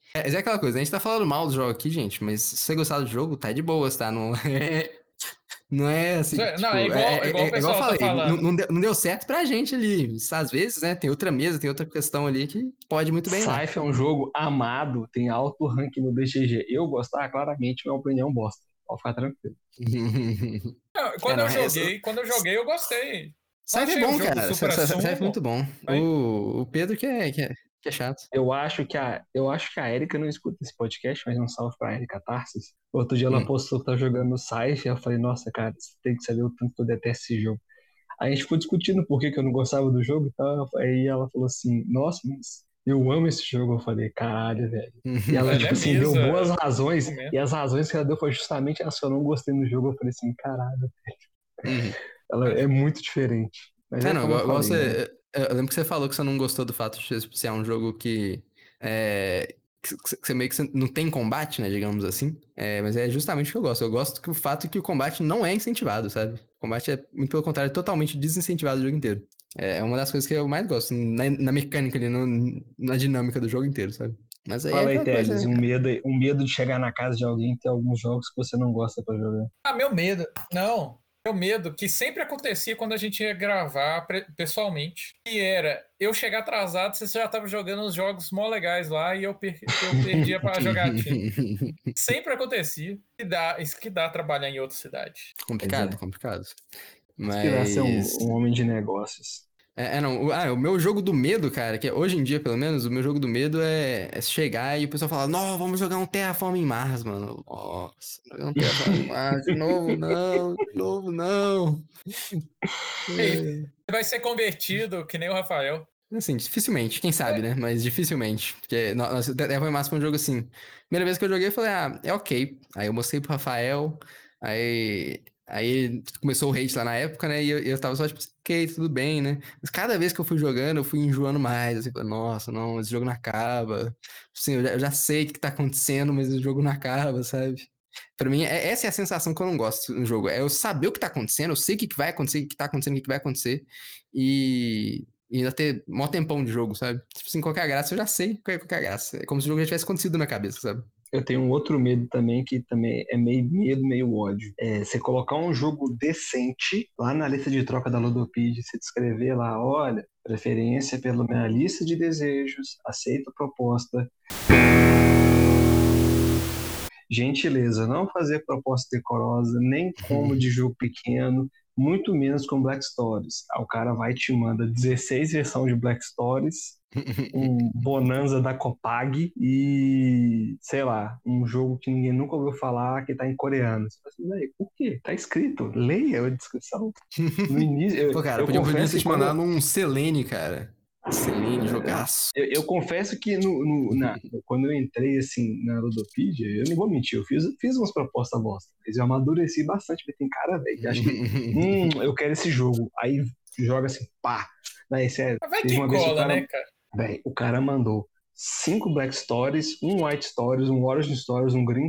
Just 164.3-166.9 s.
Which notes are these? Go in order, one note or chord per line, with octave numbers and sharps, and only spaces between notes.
E2 B2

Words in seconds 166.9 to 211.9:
gentileza, não fazer proposta decorosa, nem como de jogo pequeno, muito menos com Black Stories. Aí o cara vai e te manda 16 versões de Black Stories, um Bonanza da Copag e, sei lá, um jogo que ninguém nunca ouviu falar que tá em coreano. Você fala assim, por quê? Tá escrito, leia a descrição. No início. Pô, cara, eu podia, podia te mandar num Selene, cara. Selene, jogaço. Eu, eu, confesso que no, no na, quando eu entrei assim na Ludopedia, eu não vou mentir, eu fiz, fiz umas propostas bosta, mas eu amadureci bastante, porque tem cara, velho, que acha que, hum, eu quero esse jogo. Aí joga assim, pá. Daí, sério. Vai que cola, cara, né, cara? Véi, o cara mandou cinco Black Stories, um White Stories, um Orange Stories, um Green